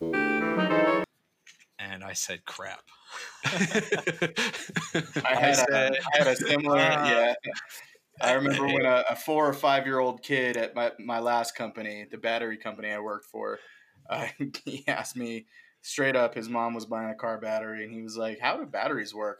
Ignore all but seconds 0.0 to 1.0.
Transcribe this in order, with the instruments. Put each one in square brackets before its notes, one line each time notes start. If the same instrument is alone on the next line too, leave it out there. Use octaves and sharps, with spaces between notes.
[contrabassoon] E2
[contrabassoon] D2 [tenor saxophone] G4
[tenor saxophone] E3
[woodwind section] D#3 F#3 D#4
[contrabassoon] E3 [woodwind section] G#3 D#4 A4 [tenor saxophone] C5
[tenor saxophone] C#5